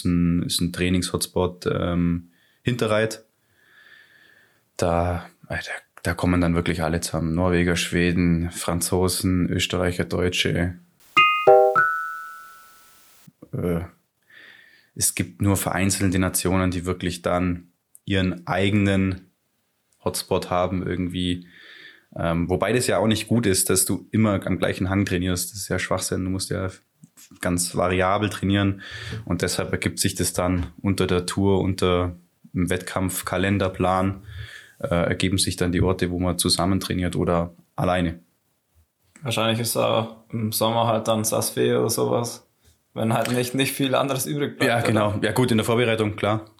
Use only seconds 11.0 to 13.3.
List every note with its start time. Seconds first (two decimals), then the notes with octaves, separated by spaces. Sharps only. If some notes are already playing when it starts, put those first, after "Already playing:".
11.17 D#6 C7 D#7 F7
11.47 G4 B4 D#5 G5
11.76 E6 F#6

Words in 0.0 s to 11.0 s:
ein, ist ein Trainingshotspot ähm, Hinterreit. Da, Alter, da kommen dann wirklich alle zusammen. Norweger, Schweden, Franzosen, Österreicher, Deutsche.